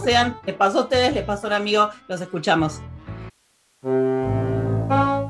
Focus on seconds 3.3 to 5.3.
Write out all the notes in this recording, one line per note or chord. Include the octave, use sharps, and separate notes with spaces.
C3
A1
C#4